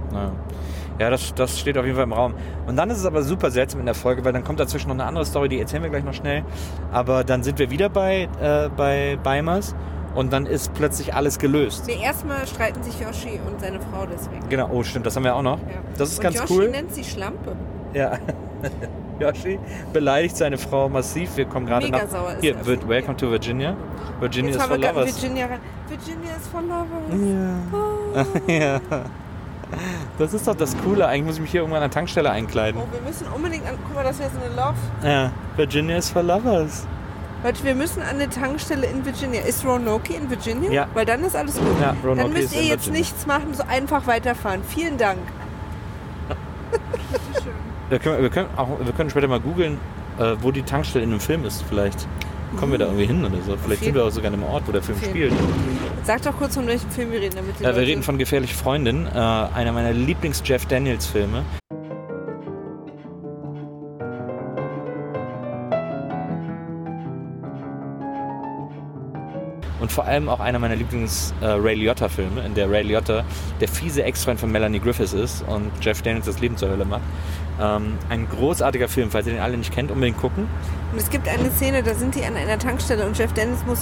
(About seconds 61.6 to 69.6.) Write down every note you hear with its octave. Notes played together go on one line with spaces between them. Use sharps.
D#3 B4
D#3 C5
F#2 A#4
D#3 A4
D#2 G4
D#2 A4
D3
F2
D3
D2
D3
D3
B2 A#4
B2
C5
C#2
D2 C5
D3
B4
D3
B2 C5
B2
D5
B2
E2 E5
C#3 F5
E2 F#5
E3
E3
E3
E3 G5
C3
C3
C#2
C#2
C#2
C#3 G#5
C#2 G#5
A#5
C#2 A5
D2
D2
C3
D#2 G5
E3 C#5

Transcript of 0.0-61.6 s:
naja. Ja, das, das steht auf jeden Fall im Raum. Und dann ist es aber super seltsam in der Folge, weil dann kommt dazwischen noch eine andere Story, die erzählen wir gleich noch schnell. Aber dann sind wir wieder bei, äh, bei Beimers und dann ist plötzlich alles gelöst. Nee, erstmal streiten sich Yoshi und seine Frau deswegen. Genau, oh stimmt, das haben wir auch noch. Ja. Das ist und ganz Yoshi cool. nennt sie Schlampe. Ja. Yoshi beleidigt seine Frau massiv. Wir kommen gerade nach. sauer ist Hier, er. wird Welcome to Virginia. Virginia Jetzt is for lovers. Virginia rein. Virginia ist for lovers. Ja. ja. Das ist doch das Coole. Eigentlich muss ich mich hier irgendwann an der Tankstelle einkleiden. Oh, wir müssen unbedingt an. Guck mal, das wäre so eine Love. Ja, Virginia is for lovers. Leute, wir müssen an eine Tankstelle in Virginia. Ist Roanoke in Virginia? Ja. Weil dann ist alles gut. Ja, Roanoke dann müsst ihr jetzt Virginia. nichts machen, so einfach weiterfahren. Vielen Dank. Wir können, wir können, auch, wir können später mal googeln, äh, wo die Tankstelle in einem Film ist. Vielleicht kommen wir da irgendwie hin oder so. Vielleicht sind wir auch sogar in einem Ort, wo der Film Auf spielt. Sag doch kurz, von welchem Film wir reden, damit Äh, wir reden von Gefährliche Freundin, äh, einer meiner Lieblings-Jeff Daniels-Filme